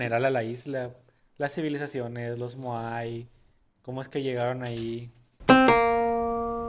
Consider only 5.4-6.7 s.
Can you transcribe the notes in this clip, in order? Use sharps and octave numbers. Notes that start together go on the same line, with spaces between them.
C4
A#3